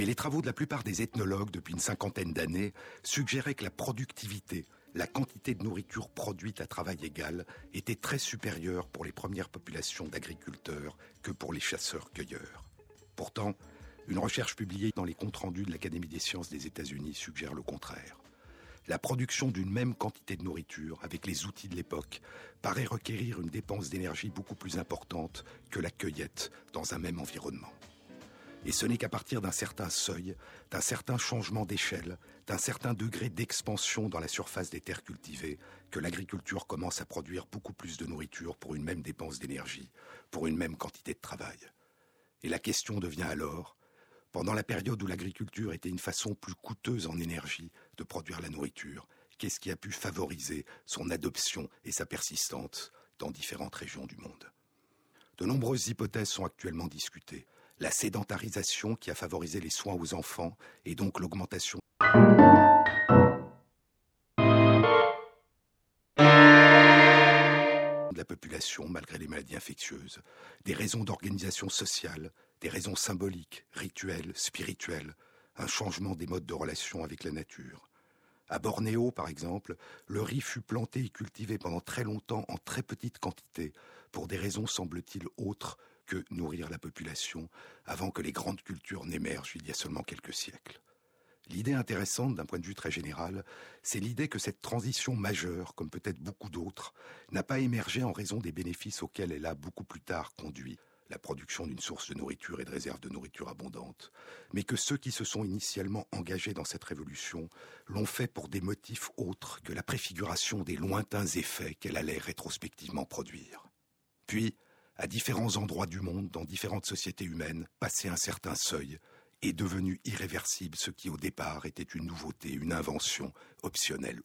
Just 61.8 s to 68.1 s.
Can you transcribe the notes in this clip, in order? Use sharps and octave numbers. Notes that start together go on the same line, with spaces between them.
D#6 F#6 B6
A#2 G3 G#3
G1 A#3 C#4 D#4 A5
D#4 A5
A#6
F#1 C2 B4 E6
A2 C3 E4 D#5 C6 D#6
A4 A#4 D5 F5 C6 C#6
D3 D#4 F4 A#4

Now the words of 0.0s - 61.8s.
les travaux de la plupart des ethnologues depuis une cinquantaine d'années suggéraient que la productivité, la quantité de nourriture produite à travail égal était très supérieure pour les premières populations d'agriculteurs que pour les chasseurs-cueilleurs. Pourtant, une recherche publiée dans les comptes rendus de l'Académie des sciences des États-Unis suggère le contraire la production d'une même quantité de nourriture, avec les outils de l'époque, paraît requérir une dépense d'énergie beaucoup plus importante que la cueillette dans un même environnement. Et ce n'est qu'à partir d'un certain seuil, d'un certain changement d'échelle, d'un certain degré d'expansion dans la surface des terres cultivées, que l'agriculture commence à produire beaucoup plus de nourriture pour une même dépense d'énergie, pour une même quantité de travail. Et la question devient alors, pendant la période où l'agriculture était une façon plus coûteuse en énergie de produire la nourriture, qu'est-ce qui a pu favoriser son adoption et sa persistance dans différentes régions du monde? De nombreuses hypothèses sont actuellement discutées. La sédentarisation qui a favorisé les soins aux enfants et donc l'augmentation